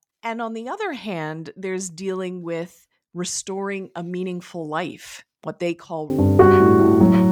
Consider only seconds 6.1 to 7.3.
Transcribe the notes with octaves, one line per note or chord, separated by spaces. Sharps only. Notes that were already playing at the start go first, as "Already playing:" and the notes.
Already playing: D3 C4 G4
G2
G3 F#4
A2
A2
F#3